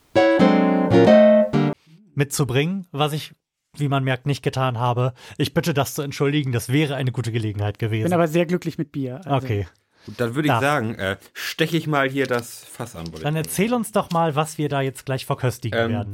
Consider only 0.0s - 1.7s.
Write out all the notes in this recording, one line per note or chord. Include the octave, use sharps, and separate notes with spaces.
E4 C#5 F#5
F#3 G#3 C4 D4 A4 C5
A#2 F#3 C#4 F4 A#4
A3 C5 D#5 F#5
D3 G3 A#3